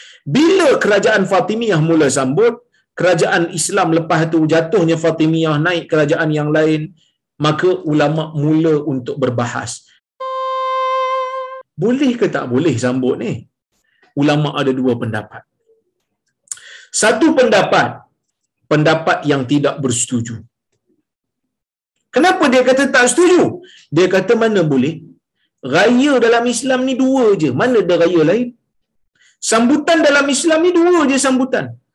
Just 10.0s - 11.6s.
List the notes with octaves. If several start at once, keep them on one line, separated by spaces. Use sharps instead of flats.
C5